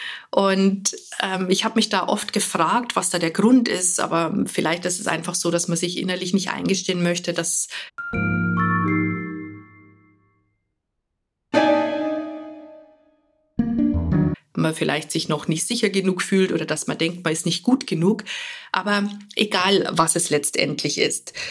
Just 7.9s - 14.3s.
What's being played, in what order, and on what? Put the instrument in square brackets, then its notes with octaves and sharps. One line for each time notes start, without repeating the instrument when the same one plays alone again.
[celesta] F6
[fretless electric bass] G#2 F3 A#3 [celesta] F6 D7
[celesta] C#6 E6 A6
D#4 G4 C7
[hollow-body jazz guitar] D4 D#4 D5 E5 G#5
[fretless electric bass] A#3
D4
E2
D#3 F#3 G3 D4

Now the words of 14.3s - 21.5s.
man vielleicht sich noch nicht sicher genug fühlt oder dass man denkt, man ist nicht gut genug. Aber egal, was es letztendlich ist.